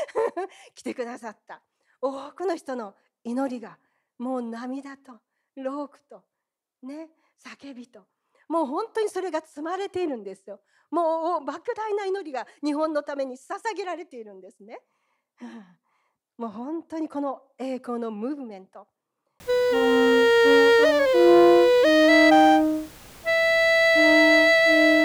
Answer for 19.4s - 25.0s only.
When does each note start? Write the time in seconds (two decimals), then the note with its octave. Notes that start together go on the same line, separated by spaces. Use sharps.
19.48 B4
19.73 C4 A#4
20.44 C#4
20.79 D4
20.85 D#5
20.92 D5
20.99 C#5
21.06 C5
21.14 F4 B4
21.84 D#4 D#5
22.08 E5
22.31 G5
23.26 E5
23.96 D#4
24.67 D#4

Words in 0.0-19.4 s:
来てくださった多くの人の祈りがもう涙とロークとね叫びともう本当にそれが積まれているんですよ。もう莫大な祈りが日本のために捧げられているんですね。もう本当にこの栄光のムーブメント